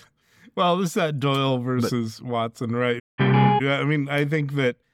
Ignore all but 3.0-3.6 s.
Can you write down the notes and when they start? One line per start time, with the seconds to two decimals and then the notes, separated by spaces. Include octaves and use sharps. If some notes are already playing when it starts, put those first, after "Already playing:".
3.19 C3 G3 A#3 G4
3.34 G#4